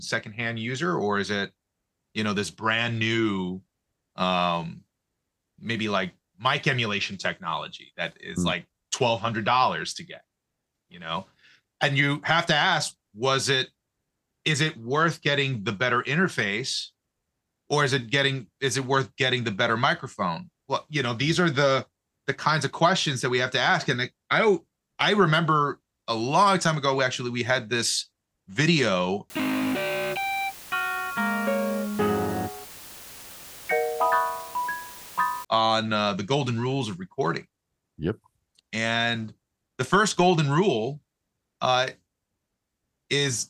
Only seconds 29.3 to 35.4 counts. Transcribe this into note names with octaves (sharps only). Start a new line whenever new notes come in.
C4 D#4
F#4 D5
G5
F#4 C#6 F6 D#7
G#3 A#3 A#4
C#5
F2 G#2 F#3 G#4 F#5
A#4 D#5 F#5 G6 A#6 C#7
E5 F#5 G#5 B5 D#6
B5 C#6 D#6 F#6 G6 A6
B5
G#6
B5 C6 D#6 G6 A6